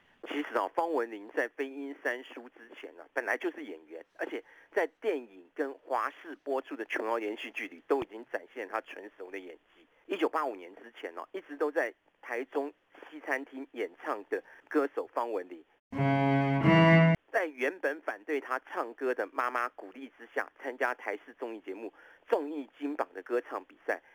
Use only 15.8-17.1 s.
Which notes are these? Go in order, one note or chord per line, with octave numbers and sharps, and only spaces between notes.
C#3
E3